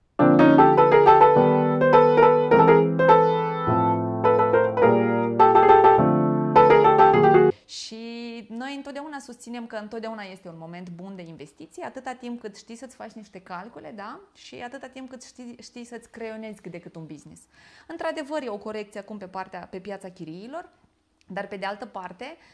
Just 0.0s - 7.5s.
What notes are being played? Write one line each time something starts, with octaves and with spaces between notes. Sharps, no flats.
D3 F3 A#3 C4 D4
C#4 D#4
G4 A4
A4 B4
G#4 A#4
G4 A4
A4 B4
D#3 G3 B3
C5
A4 B4
A#4
A4 B4
E3 G#3 C4 A#4
A4
G#4 A#4
C5
A4 B4
A2 F3 A3 C4
A4 B4
A4 B4
A#4 C5
B4
A#2 G3 A#3 G#4 A#4
G4 A4
G4 A4
G#4
G4 A4
G4 A4
D3 F3 A3 C4
A4 B4
G#4 A#4
G4 A4
G4 A4
D#3 F#3 A#3 G#4
G4
F#4 G#4